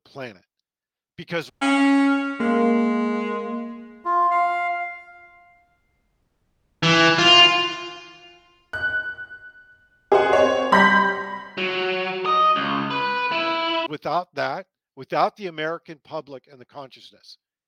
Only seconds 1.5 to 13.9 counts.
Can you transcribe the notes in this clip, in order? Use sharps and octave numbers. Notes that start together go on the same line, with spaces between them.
C#4
G#3 A#3
F4
F5
E3
F4
F#6
G#4 C5 F#5
C4 C#5
G3 B5 G6 A#6 B6
F#3
D#5
C#2
B4
E4